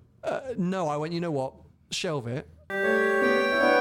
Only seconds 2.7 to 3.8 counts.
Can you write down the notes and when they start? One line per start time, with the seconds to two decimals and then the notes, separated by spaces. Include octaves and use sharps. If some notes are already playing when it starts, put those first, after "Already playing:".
Already playing: G3 G4
2.83 A3 C#5
3.22 B3 G5
3.52 E4
3.60 B3 D4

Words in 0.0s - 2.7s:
uh, no, I went, you know what? Shelve it.